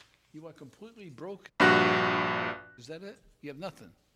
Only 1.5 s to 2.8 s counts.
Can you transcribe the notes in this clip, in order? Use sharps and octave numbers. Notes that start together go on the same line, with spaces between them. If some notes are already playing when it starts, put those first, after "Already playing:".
A#1 G2 F#4 F#6 A#6